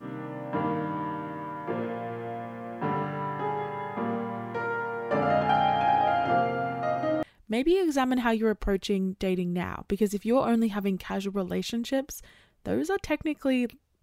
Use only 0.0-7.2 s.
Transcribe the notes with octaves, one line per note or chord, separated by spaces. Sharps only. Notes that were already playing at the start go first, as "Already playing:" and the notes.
Already playing: C3 D#3 G3 A#3 D4
G2 D#3 A#3
A#2 F3 A#3
G2 D3 G3
G#4
A#2 G3 A#3
A#4
F2 D3 G#3 D5
F5
D#5
G#5
G5
G#5
G#5
G5
D#5
F5
C3 F3 A#3 F5
D#5
D#4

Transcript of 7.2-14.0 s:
maybe examine how you're approaching dating now. Because if you're only having casual relationships, those are technically,